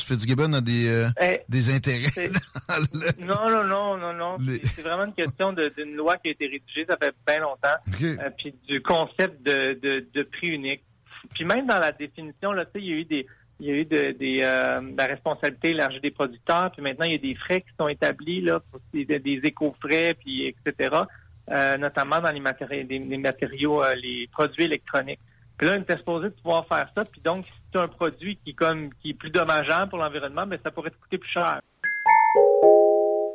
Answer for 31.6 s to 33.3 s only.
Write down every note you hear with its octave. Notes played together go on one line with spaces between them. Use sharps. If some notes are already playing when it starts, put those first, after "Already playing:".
G#6 C7
A5 A#5 A6 C7 C#7
G#4 A#4 B4 C#5 G5
F4 G#4 C5 D#5 G5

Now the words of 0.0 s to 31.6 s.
Fitzgibbon a des, euh, eh, des intérêts? Non, non, non, non, non. C'est vraiment une question d'une loi qui a été rédigée, ça fait bien longtemps. Euh, puis du concept de, de, de, prix unique. Puis même dans la définition, là, il y a eu des il y a eu de, des, euh, la responsabilité élargie des producteurs, puis maintenant il y a des frais qui sont établis là, pour des, des éco-frais, puis etc. Euh, notamment dans les matériaux, les, matériaux, euh, les produits électroniques. Puis là, on était supposé pouvoir faire ça. Puis donc, si c'est un produit qui est comme qui est plus dommageable pour l'environnement, mais ça pourrait te coûter plus cher.